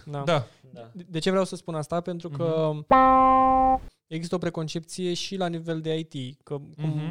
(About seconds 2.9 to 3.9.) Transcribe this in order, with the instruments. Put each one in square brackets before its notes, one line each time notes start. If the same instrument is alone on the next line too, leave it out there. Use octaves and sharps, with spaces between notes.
[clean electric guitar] C4